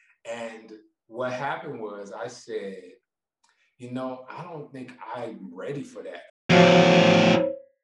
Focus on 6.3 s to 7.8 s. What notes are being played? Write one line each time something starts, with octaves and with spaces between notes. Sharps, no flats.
E2 A2 F3 F#4 C5 C#5 F5